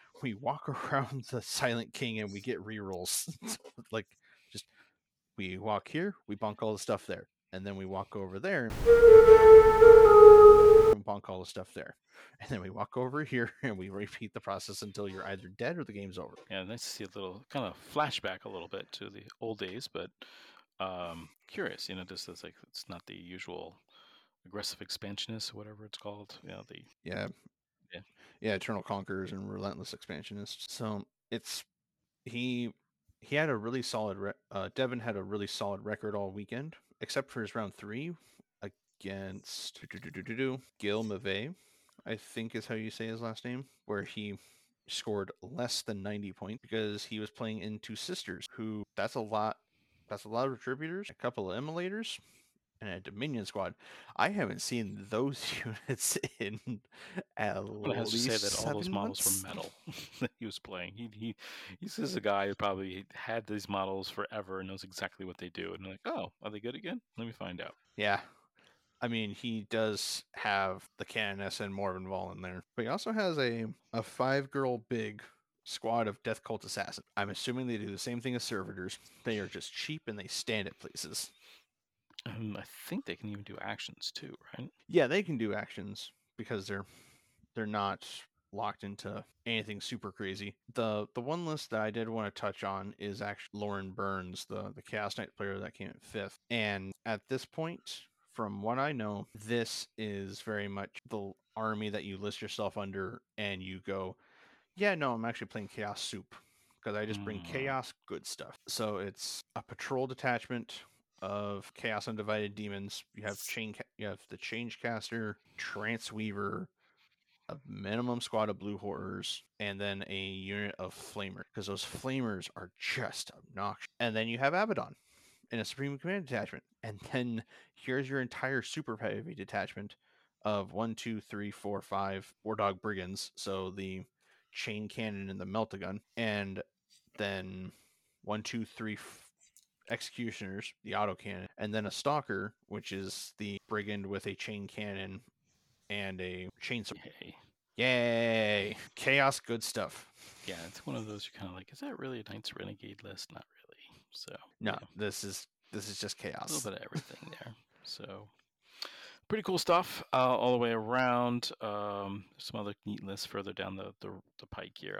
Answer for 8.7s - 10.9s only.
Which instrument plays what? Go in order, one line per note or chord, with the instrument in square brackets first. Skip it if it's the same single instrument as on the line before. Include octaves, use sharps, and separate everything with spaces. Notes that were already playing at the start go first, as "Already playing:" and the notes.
[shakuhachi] A#4
A4
A4
A#4
A4
G#4
A#4
A4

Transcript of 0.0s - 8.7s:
we walk around the Silent King and we get rerolls. like just we walk here, we bunk all the stuff there, and then we walk over there